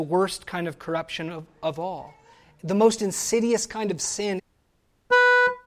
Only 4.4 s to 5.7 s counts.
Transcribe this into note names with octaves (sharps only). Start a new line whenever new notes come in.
B4